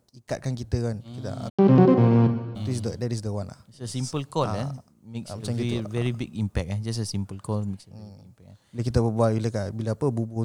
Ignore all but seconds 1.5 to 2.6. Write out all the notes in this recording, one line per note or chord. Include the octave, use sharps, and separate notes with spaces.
G3
C3
F#3
C4
A#2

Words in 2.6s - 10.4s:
that is the that is the one lah. It's a simple call eh. Ah, Makes ah, a macam very, gitu very big impact eh. Just a simple call makes a big impact. eh. Bila kita berbual bila bila apa bubur